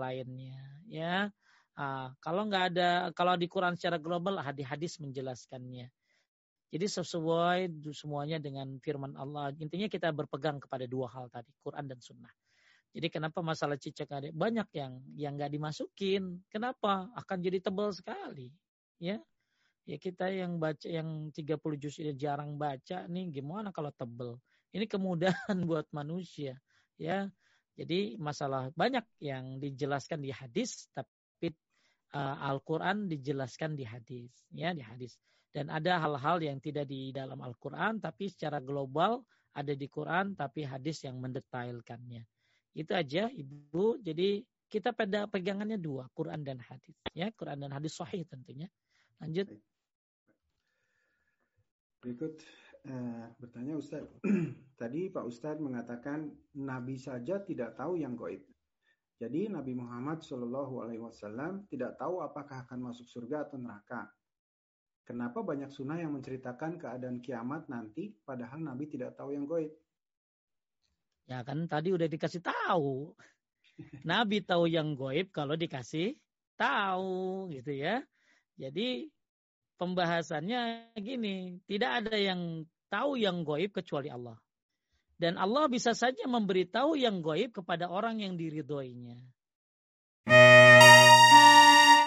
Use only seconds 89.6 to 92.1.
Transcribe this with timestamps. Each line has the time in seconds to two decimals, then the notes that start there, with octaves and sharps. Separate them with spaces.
90.28 B2 D#5
90.81 A#5
91.31 D4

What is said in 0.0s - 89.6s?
lainnya, ya. Uh, kalau nggak ada, kalau di Quran secara global, hadis-hadis menjelaskannya. Jadi sesuai semuanya dengan firman Allah. Intinya kita berpegang kepada dua hal tadi, Quran dan Sunnah. Jadi kenapa masalah cicak ada banyak yang yang nggak dimasukin? Kenapa? Akan jadi tebal sekali, ya ya kita yang baca yang 30 juz ini jarang baca nih gimana kalau tebel ini kemudahan buat manusia ya jadi masalah banyak yang dijelaskan di hadis tapi uh, Al-Qur'an dijelaskan di hadis ya di hadis. Dan ada hal-hal yang tidak di dalam Al-Qur'an tapi secara global ada di Quran tapi hadis yang mendetailkannya. Itu aja Ibu. Jadi kita pada pegangannya dua Quran dan hadis ya. Quran dan hadis sahih tentunya. Lanjut. Berikut eh, bertanya Ustaz. Tadi Pak Ustaz mengatakan Nabi saja tidak tahu yang goib. Jadi Nabi Muhammad Shallallahu Alaihi Wasallam tidak tahu apakah akan masuk surga atau neraka. Kenapa banyak sunnah yang menceritakan keadaan kiamat nanti, padahal Nabi tidak tahu yang goib? Ya kan tadi udah dikasih tahu. Nabi tahu yang goib kalau dikasih tahu gitu ya. Jadi pembahasannya gini, tidak ada yang tahu yang goib kecuali Allah. Dan Allah bisa saja memberitahu yang goib kepada orang yang diridhoinya.